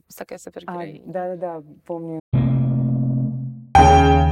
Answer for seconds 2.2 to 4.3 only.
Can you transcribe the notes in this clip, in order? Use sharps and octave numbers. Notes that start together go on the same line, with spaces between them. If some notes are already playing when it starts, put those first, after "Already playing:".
C3 A3 A#3
D#2 C#3 G5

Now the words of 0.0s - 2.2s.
такая А, супергероиня. да-да-да, помню.